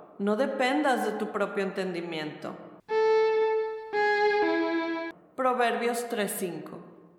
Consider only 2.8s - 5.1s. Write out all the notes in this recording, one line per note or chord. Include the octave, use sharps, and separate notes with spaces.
A4
G#4
E4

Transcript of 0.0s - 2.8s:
No dependas de tu propio entendimiento.